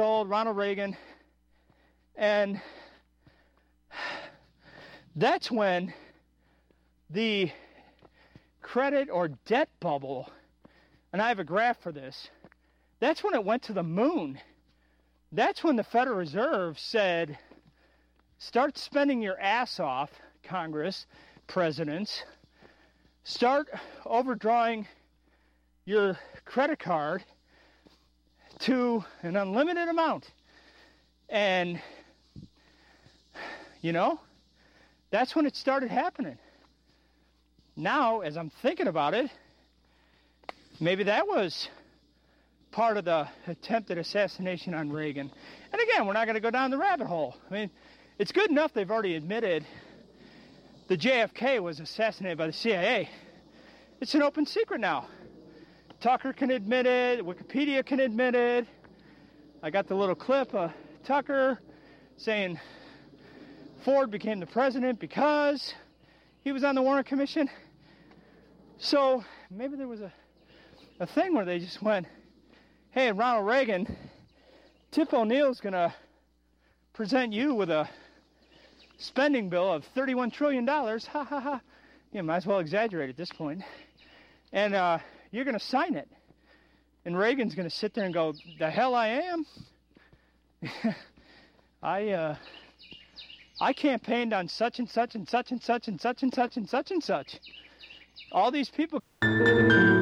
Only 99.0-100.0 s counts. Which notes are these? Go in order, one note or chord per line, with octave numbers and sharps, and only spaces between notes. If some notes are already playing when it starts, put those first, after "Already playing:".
A2 A6
A#3
A6
A2
G6
F#3